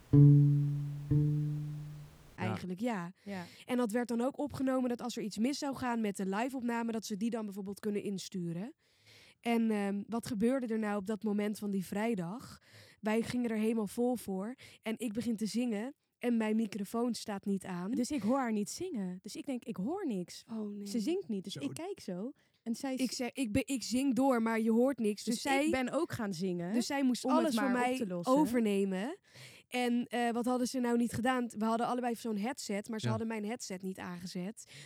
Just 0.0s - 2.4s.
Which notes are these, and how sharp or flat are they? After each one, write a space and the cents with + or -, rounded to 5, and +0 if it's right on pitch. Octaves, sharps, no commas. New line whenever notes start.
D3 -35
D3 +25